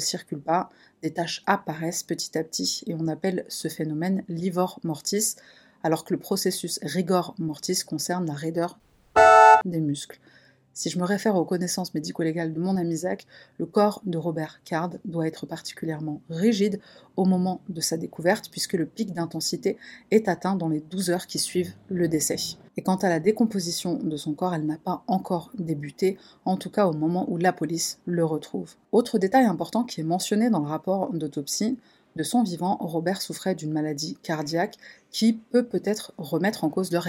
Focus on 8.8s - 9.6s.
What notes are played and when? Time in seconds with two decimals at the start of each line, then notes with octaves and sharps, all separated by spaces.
9.16 A4 E5 F#5 A5 E6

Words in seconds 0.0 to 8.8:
circule pas, des taches apparaissent petit à petit et on appelle ce phénomène livor mortis, alors que le processus rigor mortis concerne la raideur